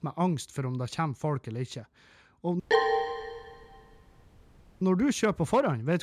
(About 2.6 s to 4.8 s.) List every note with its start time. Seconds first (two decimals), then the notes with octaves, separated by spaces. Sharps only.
2.71 A4 A#4 G5 C6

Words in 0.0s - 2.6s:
med angst for om det kommer folk eller ikke. Og